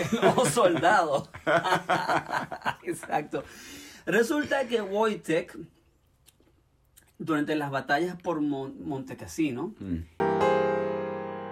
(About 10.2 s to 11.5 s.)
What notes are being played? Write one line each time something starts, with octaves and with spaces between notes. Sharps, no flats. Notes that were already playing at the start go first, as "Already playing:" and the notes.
Already playing: G2 E3 A#3 G4 A#4
G#4 C5